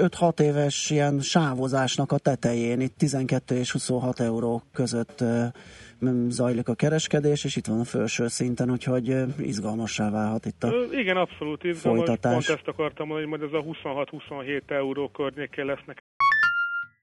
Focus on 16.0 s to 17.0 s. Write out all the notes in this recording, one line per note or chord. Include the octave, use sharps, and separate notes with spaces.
C#6
A6
F6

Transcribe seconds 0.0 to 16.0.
5-6 éves ilyen sávozásnak a tetején, itt 12 és 26 euró között zajlik a kereskedés, és itt van a felső szinten, úgyhogy izgalmassá válhat itt a... Igen, abszolút izgalmas. Folytatás. Pont ezt akartam mondani, hogy majd ez a 26-27 euró környékén lesznek